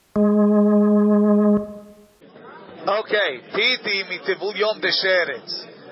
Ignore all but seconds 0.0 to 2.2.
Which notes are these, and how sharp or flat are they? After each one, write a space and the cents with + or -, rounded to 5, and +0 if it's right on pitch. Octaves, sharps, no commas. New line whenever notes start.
G#3 +5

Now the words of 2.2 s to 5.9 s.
okay, Titi mitivul Yom Desheretz.